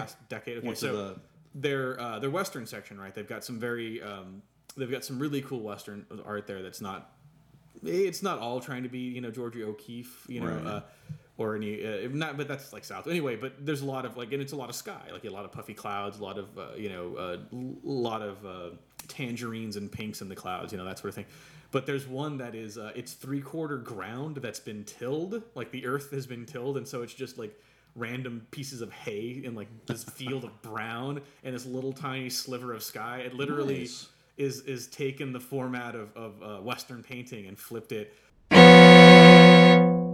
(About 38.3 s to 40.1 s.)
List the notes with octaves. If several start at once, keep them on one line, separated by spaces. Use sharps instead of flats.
F3 B3 C#5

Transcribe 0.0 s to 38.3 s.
past decade? Okay, to so the- their uh, their Western section, right? They've got some very. Um, they've got some really cool Western art there. That's not. It's not all trying to be you know Georgia O'Keeffe, you know. Right. Uh, or any uh, not but that's like south anyway but there's a lot of like and it's a lot of sky like a lot of puffy clouds a lot of uh, you know a lot of uh, tangerines and pinks in the clouds you know that sort of thing but there's one that is uh, it's three quarter ground that's been tilled like the earth has been tilled and so it's just like random pieces of hay in like this field of brown and this little tiny sliver of sky it literally Nice. is is taken the format of, of uh, western painting and flipped it